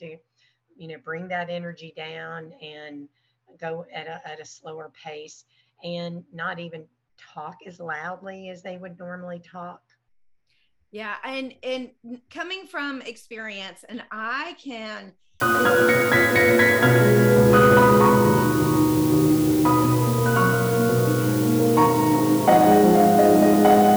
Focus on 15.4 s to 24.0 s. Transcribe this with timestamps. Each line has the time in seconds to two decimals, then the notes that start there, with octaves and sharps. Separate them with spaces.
15.41 A#2 D#6 F#6
15.55 B3 F#6
15.65 F6 G#6
15.77 A#2
15.88 A#6 C#7
15.94 A#2
16.12 A#2 G#6 B6
16.30 B3
16.36 A#6 C#7
16.48 A#2
16.59 G#6 B6
16.65 A#2
16.83 B2 F6 G#6
17.01 G#3
17.18 B3
17.36 C#2
17.53 B3 D#6 F#6
17.71 C#2
17.77 B5 D#6
17.89 G#3
18.00 A#5 C#6
18.07 B2
18.24 D#2
18.42 D#3
18.60 D#2
18.77 D#3
18.95 D#2
19.12 D#2
19.30 D#3
19.47 D#2
19.65 B2 B5 D#6
19.83 B2
20.00 A#3
20.18 A#3
20.26 F#6
20.36 F#3 C#6 F6
20.53 A#3
20.71 A#3
20.89 B2
21.07 G#2
21.24 G#2
21.42 A#3
21.60 A#3
21.77 D#3 A#5 C#6
21.95 G#2
22.12 G#2
22.29 G#2
22.47 F3 D#5 F#5
22.66 G#3
22.83 F3
22.95 F5
23.01 G#2
23.18 G#3 D#5
23.36 G#3
23.42 D#5
23.53 G#3
23.65 D#5 F#5